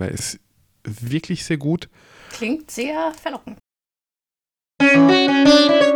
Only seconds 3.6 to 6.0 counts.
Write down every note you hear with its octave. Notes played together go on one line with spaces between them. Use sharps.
C#4
E3
F#4
C#4
D4
E4
C#5